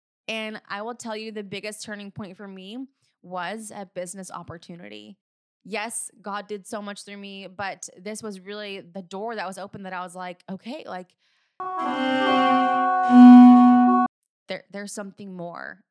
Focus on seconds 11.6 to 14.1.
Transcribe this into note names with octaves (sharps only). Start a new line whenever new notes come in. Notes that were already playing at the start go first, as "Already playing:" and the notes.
Already playing: F#4
E4
C4 D4
G4
F#4
B3
F#4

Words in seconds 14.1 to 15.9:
there there's something more.